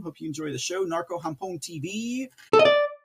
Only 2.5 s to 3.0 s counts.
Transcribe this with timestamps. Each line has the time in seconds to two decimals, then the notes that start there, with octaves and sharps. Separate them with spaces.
2.53 A4
2.59 D#5
2.65 D5